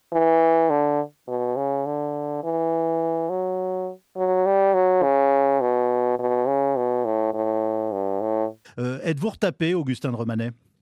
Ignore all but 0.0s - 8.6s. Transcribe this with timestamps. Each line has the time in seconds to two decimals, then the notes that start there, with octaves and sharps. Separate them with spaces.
0.13 E3
0.70 D3
1.28 B2
1.57 C#3
1.86 D3
2.44 E3
3.30 F#3
4.17 F#3
4.46 G3
4.75 F#3
5.03 C#3
5.61 B2
6.19 B2
6.47 C#3
6.76 B2
7.05 A2
7.34 A2
7.92 G2
8.21 A2